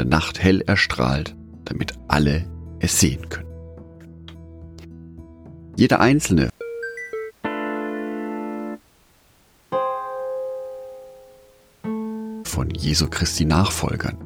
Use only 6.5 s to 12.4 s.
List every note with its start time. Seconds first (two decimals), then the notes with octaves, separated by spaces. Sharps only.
6.61 A#4
6.83 G6
6.97 B6
7.13 A4
7.45 A3 D4 F4 A4 B4
9.72 G#4 C5 G5
11.84 A3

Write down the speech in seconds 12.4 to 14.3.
von Jesu Christi Nachfolgern